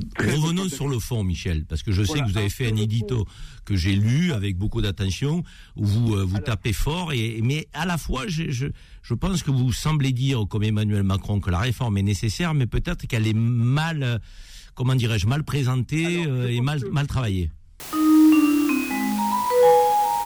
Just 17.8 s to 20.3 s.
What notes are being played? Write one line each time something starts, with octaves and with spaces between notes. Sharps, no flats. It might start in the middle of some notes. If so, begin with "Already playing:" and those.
D#4
D4
E4
C4
G#3
A#5
B5
B4
G#5
A#5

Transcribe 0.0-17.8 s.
Revenons sur le fond, Michel, parce que je sais que vous avez fait un édito que j'ai lu avec beaucoup d'attention, où vous euh, vous tapez fort, et mais à la fois, je, je, je pense que vous semblez dire, comme Emmanuel Macron, que la réforme est nécessaire, mais peut-être qu'elle est mal, euh, comment dirais-je, mal présentée et mal, mal travaillée.